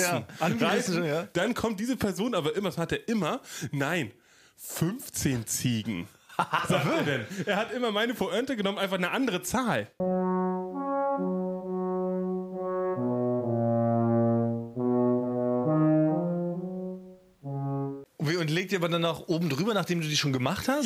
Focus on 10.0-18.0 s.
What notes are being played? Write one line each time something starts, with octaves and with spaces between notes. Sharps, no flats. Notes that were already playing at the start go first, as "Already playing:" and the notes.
Already playing: F#3
C#4
F#3
F#3
F#3
B2
A#2
B2
B2
D#3
F3
F#3
C#3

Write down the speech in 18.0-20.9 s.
Und legt ihr aber dann auch oben drüber, nachdem du die schon gemacht hast?